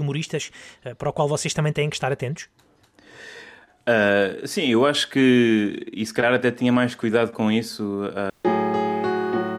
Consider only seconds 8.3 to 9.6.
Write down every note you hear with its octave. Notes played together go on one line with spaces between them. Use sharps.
A2 F#3 G#4
G#4
F#4
A2 F#3 F#4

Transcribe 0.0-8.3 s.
humoristas para o qual vocês também têm que estar atentos? Uh, sim, eu acho que, e se calhar até tinha mais cuidado com isso